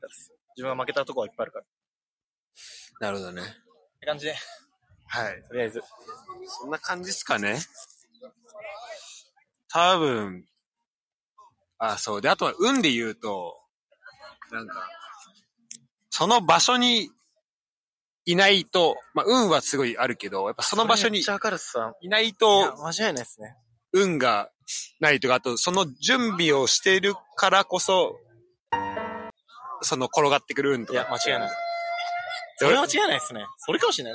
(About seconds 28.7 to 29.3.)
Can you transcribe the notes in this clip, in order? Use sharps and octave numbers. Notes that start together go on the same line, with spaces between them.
G2 A#5
A3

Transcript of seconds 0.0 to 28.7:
タルっす。自分が負けたとこはいっぱいあるから。っなるほどね。て感じで、はい。とりあえず。そんな感じですかね。多分、あ、そう。で、あとは運で言うと、なんか、その場所にいないと、まあ運はすごいあるけど、やっぱその場所にめっちゃわかるっすわ。いないと間違いないっすね。運がないとか、あとその準備をしているからこそ、